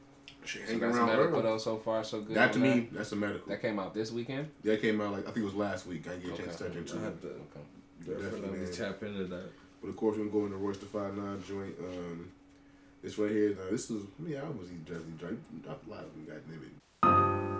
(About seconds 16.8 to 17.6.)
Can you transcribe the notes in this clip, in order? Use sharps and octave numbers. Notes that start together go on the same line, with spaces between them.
G2 F3 D#6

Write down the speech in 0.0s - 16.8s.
Shit, So hang that's around medical though so far so good. That to on me, that's a medical. that came out this weekend. That came out like I think it was last week. I didn't get a chance to Okay. touch into I it. have to Okay. definitely man. tap into that. But of course, we're going to Royce the Five Nine joint. Um, this right here, uh, this was how many albums he just he dropped. He dropped a lot of them, goddamn it.